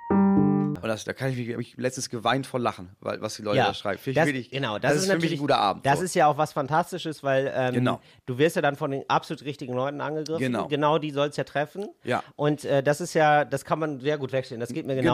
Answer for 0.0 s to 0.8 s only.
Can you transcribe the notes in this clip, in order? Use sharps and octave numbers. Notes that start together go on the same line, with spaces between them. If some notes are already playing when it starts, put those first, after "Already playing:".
Already playing: A#5
G3
D3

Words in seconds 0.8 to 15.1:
Und das, da kann ich mich, ich letztens geweint vor Lachen, weil, was die Leute da schreiben. Finde ich das, wirklich, genau, das, ist, für mich ein guter Abend. Das so. ist ja auch was Fantastisches, weil ähm, Genau. du wirst ja dann von den absolut richtigen Leuten angegriffen. Genau. Genau die soll es ja treffen. Ja. Und äh, das ist ja, das kann man sehr gut wegstellen. Das geht mir Genau.